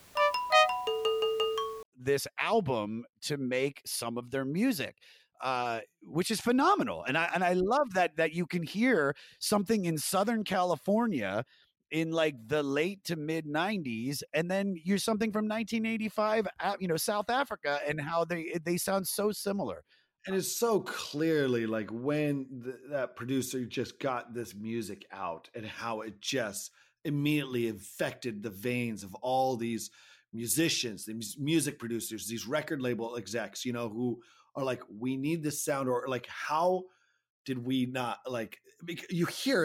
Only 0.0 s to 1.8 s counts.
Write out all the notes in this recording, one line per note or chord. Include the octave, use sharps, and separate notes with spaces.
D5 B5
B5
D#5 F#5
B5
A4
A4
A4
A4
C#6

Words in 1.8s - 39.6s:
this album to make some of their music. Uh, which is phenomenal, and I and I love that that you can hear something in Southern California in like the late to mid 90s and then you're something from 1985 you know South Africa and how they they sound so similar. And it's so clearly like when th- that producer just got this music out and how it just immediately infected the veins of all these musicians, the mus- music producers, these record label execs, you know, who are like, we need this sound, or like, how did we not like? You hear